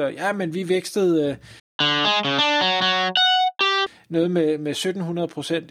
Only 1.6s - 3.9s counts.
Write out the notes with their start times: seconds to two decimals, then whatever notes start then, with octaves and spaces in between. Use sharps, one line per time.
1.80 D3
2.05 G#3
2.25 C#3
2.38 D4
2.61 F#3
2.82 F#3
3.17 F#5
3.61 G4